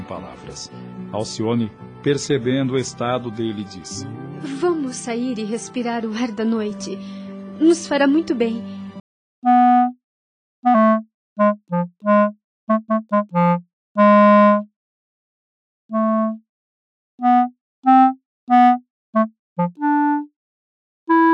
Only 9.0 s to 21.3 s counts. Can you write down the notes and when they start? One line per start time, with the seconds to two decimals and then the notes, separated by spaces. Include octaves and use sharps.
9.45 B3
10.65 B3
10.75 A3
11.39 G#3
11.72 F3
12.04 G#3
12.69 A3
12.90 A3
13.12 G#3
13.34 F3
13.98 G#3
15.92 A3
17.22 B3
17.86 C4
18.51 B3
19.15 A3
19.58 F3
19.79 D4
21.09 E4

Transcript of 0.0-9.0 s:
palavras. Alcione, percebendo o estado dele, disse: Vamos sair e respirar o ar da noite. Nos fará muito bem.